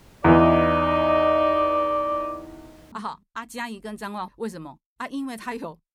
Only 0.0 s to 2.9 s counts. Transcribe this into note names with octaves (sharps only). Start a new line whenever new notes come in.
E2 E3 D#4 D5 D#5